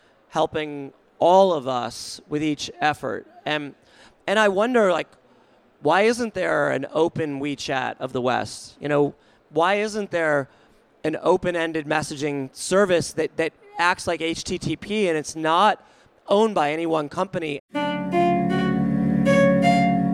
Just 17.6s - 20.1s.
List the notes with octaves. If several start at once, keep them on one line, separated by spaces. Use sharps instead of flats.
D2 C#3 F#3 D4
F4
F#4
C#5
F5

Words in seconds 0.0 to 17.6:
helping all of us with each effort? And, and I wonder, like, why isn't there an open WeChat of the West? You know, why isn't there an open-ended messaging service that, that acts like HTTP and it's not owned by any one company.